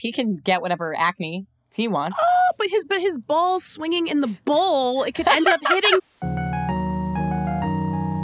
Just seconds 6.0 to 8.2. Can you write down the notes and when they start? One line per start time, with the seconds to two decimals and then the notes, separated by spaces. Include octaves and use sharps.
6.22 D#2 C#3 F3 F#5
6.37 F#5
6.53 G#5
6.69 D#2 D#3 F#3 A#5
7.15 D#2 D#3 F#3 G#5
7.31 F#5
7.47 F5
7.62 F#2 D#3 F#3 A#5
7.93 G#5